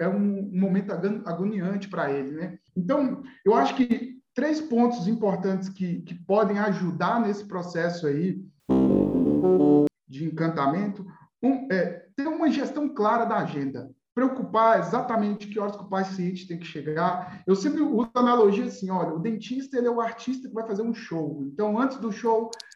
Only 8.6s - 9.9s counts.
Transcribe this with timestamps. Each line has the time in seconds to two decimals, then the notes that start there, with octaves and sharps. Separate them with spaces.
8.69 C2
8.88 G1
9.13 F2
9.25 D2
9.43 F#3
9.59 D3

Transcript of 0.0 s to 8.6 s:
é um, um momento agoniante para ele, né? Então, eu acho que três pontos importantes que, que podem ajudar nesse processo aí